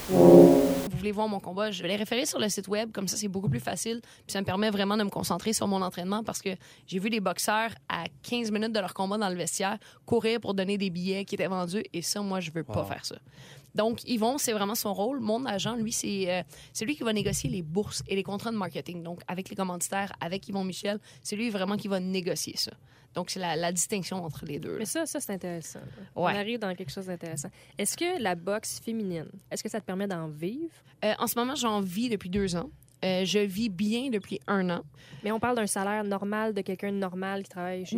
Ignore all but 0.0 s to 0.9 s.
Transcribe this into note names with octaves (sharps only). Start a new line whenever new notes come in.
F2 C#3 F#3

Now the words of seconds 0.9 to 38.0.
Vous voulez voir mon combat, je vais les référer sur le site web. Comme ça, c'est beaucoup plus facile. Puis ça me permet vraiment de me concentrer sur mon entraînement parce que j'ai vu des boxeurs à 15 minutes de leur combat dans le vestiaire courir pour donner des billets qui étaient vendus. Et ça, moi, je veux pas faire ça. Donc, Yvon, c'est vraiment son rôle. Mon agent, lui, c'est euh, c'est lui qui va négocier les bourses et les contrats de marketing. Donc, avec les commanditaires, avec Yvon Michel, c'est lui vraiment qui va négocier ça. Donc, c'est la, la distinction entre les deux. là. Mais ça, ça c'est intéressant. On arrive dans quelque chose d'intéressant. Est-ce que la boxe féminine, est-ce que ça te permet d'en vivre? Euh, en ce moment, j'en vis depuis deux ans. Euh, je vis bien depuis un an. Mais on parle d'un salaire normal de quelqu'un de normal qui travaille chez...